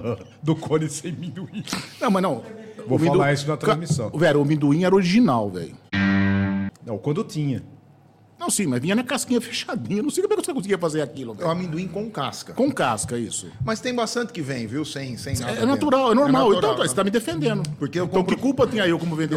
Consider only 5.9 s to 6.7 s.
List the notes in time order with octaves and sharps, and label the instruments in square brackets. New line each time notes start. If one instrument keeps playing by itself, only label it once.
[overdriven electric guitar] G2